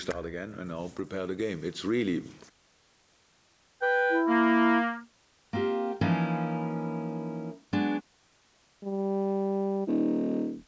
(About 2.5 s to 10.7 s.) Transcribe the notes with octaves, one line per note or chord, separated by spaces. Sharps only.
B4 G5
E4
A#3
A#3 C4 F4 G4
E3 F3 A#3 C#4 D#4 E4
F#3 G#3 B3 D4
G3
D#1 D#4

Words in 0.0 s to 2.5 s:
start again and now prepare the game. It's really